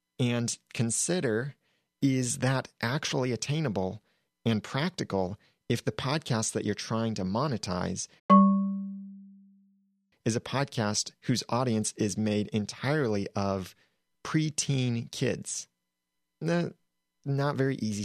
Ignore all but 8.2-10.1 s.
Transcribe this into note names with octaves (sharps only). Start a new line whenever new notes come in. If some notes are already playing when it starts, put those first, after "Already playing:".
G3 C#6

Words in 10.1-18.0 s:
is a podcast whose audience is made entirely of preteen kids. Not very easy